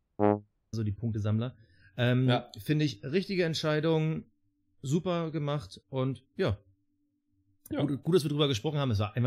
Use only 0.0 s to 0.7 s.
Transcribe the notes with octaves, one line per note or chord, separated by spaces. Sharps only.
G#2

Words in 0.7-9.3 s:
so die Punktesammler. Ähm, ja. Finde ich richtige Entscheidung, super gemacht und ja. ja. Gut, gut, dass wir drüber gesprochen haben. Es war einfach